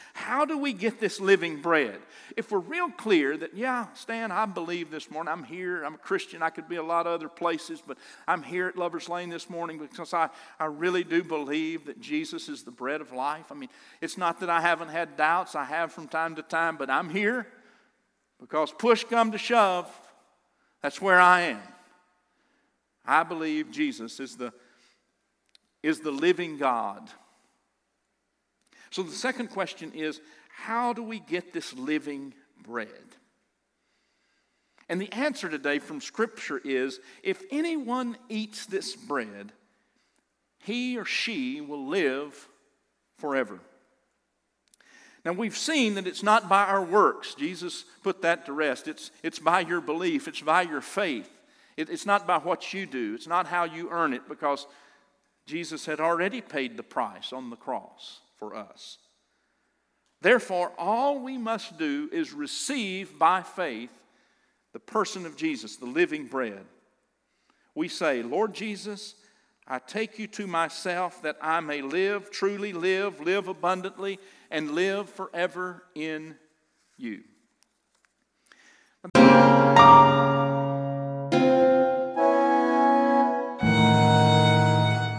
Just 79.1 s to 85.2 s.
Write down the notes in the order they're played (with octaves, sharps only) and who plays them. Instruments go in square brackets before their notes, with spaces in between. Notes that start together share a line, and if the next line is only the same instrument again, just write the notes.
[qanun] C#3 A#3 G4 [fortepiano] C4
[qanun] F5 [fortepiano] A#5 D6
[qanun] C4 F4
[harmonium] B3 C#4 E4 G#5
[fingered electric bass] A2 E3 A3 [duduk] D#3 [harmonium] D#4 [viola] F#5